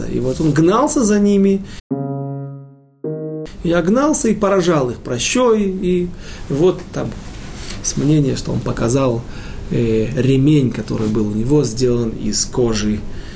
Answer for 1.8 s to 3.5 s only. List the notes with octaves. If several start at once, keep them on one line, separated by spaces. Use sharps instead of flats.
C#3
D#3